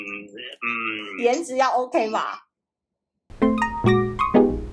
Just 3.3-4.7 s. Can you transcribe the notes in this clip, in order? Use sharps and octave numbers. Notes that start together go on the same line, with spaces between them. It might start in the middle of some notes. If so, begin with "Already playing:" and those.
A3 C4 C6
A#5 D#6
A#2 G#3 F#4 D6 A#6
C6 C#6 D#6
G#3 B3 D#4 F4 G4 G#4
A#1